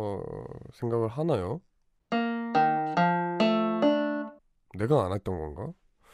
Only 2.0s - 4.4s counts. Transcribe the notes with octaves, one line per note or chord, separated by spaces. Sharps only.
A#3
D#3
F3
A3
D4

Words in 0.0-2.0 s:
생각을 하나요?